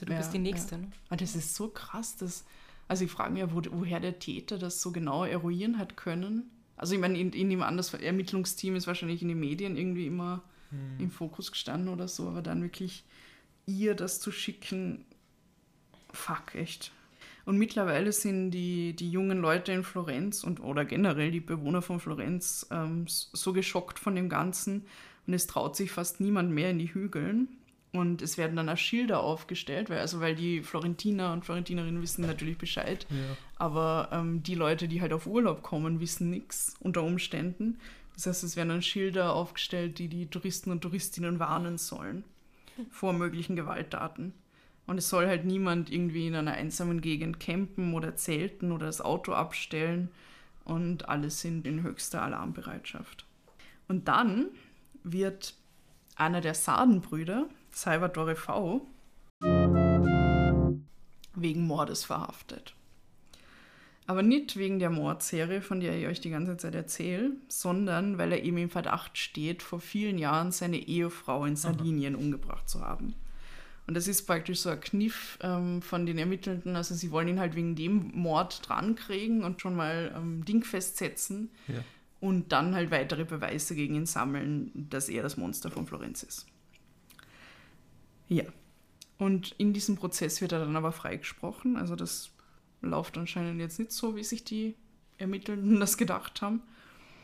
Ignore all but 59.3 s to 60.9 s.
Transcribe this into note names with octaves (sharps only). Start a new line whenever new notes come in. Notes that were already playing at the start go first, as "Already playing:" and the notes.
F2 C#3 F3 D#5
E5
D2 C3 F3 F5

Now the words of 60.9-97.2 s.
wegen Mordes verhaftet. Aber nicht wegen der Mordserie, von der ich euch die ganze Zeit erzähle, sondern weil er eben im Verdacht steht, vor vielen Jahren seine Ehefrau in Sardinien umgebracht zu haben. Und das ist praktisch so ein Kniff ähm, von den Ermittelnden. Also sie wollen ihn halt wegen dem Mord drankriegen und schon mal ähm, dingfest setzen Ja. und dann halt weitere Beweise gegen ihn sammeln, dass er das Monster von Florenz ist. Ja. Und in diesem Prozess wird er dann aber freigesprochen. Also das läuft anscheinend jetzt nicht so, wie sich die Ermittelnden das gedacht haben.